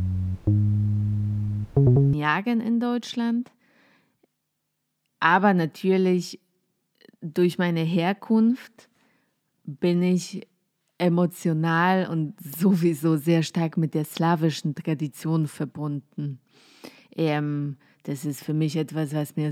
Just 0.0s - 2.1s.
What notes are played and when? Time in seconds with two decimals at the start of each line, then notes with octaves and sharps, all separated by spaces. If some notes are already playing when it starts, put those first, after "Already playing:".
Already playing: F#2
0.47 G#2
1.77 C#3
1.87 B2
1.96 C#3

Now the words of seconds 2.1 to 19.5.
Jahren in Deutschland, aber natürlich durch meine Herkunft bin ich emotional und sowieso sehr stark mit der slawischen Tradition verbunden. Ähm, das ist für mich etwas, was mir